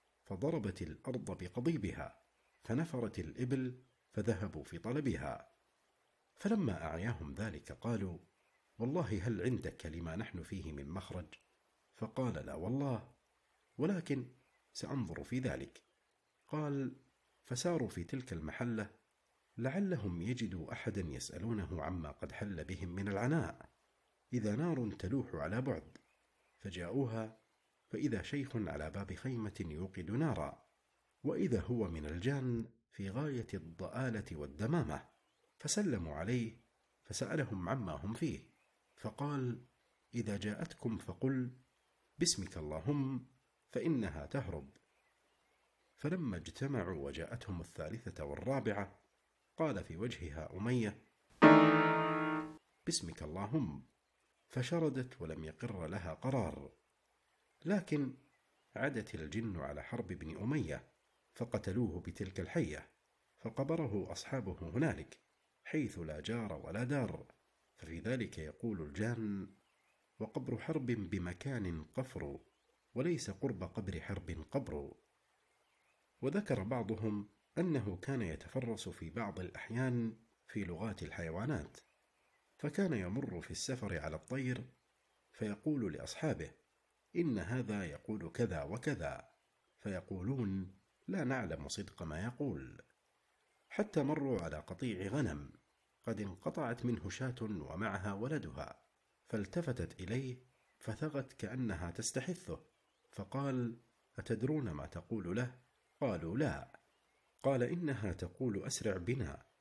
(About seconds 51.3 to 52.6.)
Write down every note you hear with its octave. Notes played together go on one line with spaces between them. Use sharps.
D#3 E3 A3 D4 D#4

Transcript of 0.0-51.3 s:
فضربت الأرض بقضيبها فنفرت الإبل فذهبوا في طلبها. فلما أعياهم ذلك قالوا والله هل عندك لما نحن فيه من مخرج؟ فقال لا والله ولكن سأنظر في ذلك. قال فساروا في تلك المحلة لعلهم يجدوا أحدا يسألونه عما قد حل بهم من العناء. إذا نار تلوح على بعد فجاءوها فإذا شيخ على باب خيمة يوقد نارا. وإذا هو من الجان في غاية الضآلة والدمامة. فسلموا عليه فسألهم عما هم فيه. فقال إذا جاءتكم فقل باسمك اللهم فإنها تهرب. فلما اجتمعوا وجاءتهم الثالثة والرابعة قال في وجهها أمية